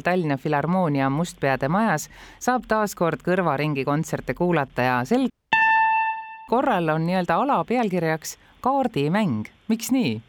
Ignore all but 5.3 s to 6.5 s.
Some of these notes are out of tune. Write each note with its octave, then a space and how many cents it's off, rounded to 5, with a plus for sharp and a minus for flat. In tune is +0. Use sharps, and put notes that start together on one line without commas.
A5 +15